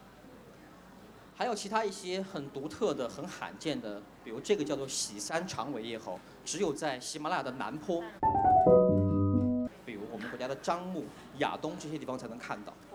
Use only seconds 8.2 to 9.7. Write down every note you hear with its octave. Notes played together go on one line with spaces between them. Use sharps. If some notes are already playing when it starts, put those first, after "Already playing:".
A5
G5
F#5
E5
F#3 B4 D#5
G2
G2
B3